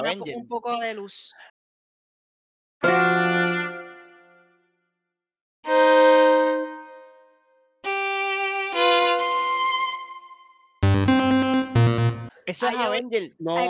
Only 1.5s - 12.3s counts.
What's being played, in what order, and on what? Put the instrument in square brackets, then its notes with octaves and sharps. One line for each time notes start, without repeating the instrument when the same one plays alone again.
[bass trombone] F3 [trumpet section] D4 [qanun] F#4 C5 [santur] F5
[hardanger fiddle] D#4 C5
[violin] G4
F4 B4
C6
[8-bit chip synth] G2
C4
A#2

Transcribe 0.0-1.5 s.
Avenger. Un poco de luz.